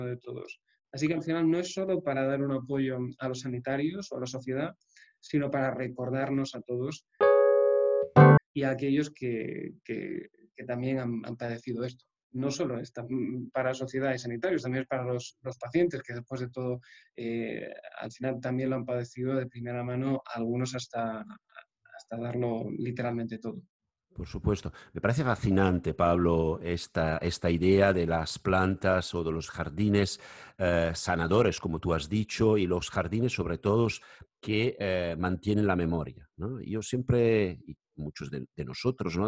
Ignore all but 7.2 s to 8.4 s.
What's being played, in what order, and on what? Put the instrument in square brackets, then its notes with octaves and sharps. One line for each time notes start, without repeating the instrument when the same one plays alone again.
[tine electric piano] G#4 B4 C#5
[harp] D3 A3 [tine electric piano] B3 G4 C5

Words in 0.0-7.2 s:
de todos. Así que al final no es solo para dar un apoyo a los sanitarios o a la sociedad, sino para recordarnos a todos